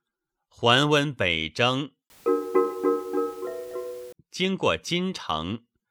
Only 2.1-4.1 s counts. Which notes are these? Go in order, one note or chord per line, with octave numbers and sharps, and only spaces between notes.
D4 F#4 A#4
D4 F#4 A#4
D4 F#4 A#4
D4 F#4 A#4
F#4 B4 E5
F#4 B4 E5